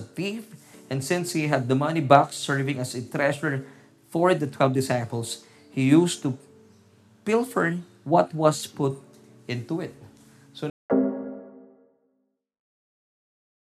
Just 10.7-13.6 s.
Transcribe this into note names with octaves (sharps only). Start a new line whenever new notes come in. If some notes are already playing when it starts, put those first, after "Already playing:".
G#3 C4 G4 A#4 C#5 E5